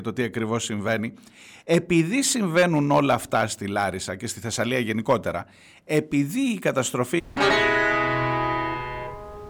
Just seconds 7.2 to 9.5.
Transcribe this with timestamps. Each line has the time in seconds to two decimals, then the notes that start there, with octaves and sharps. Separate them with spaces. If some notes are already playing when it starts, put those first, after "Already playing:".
7.37 C#3 G3 C#4 D#4
7.50 G#3 E4 B4 D#5 A#6 C#7